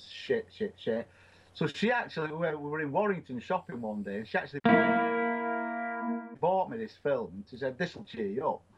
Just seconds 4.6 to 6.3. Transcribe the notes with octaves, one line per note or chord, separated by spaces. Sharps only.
A#3 E4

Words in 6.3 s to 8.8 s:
bought me this film. She said, "This will cheer you up,"